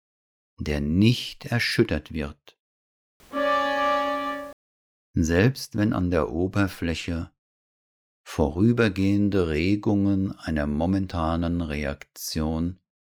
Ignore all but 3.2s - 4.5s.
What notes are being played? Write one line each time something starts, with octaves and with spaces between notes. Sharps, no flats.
C#4 D5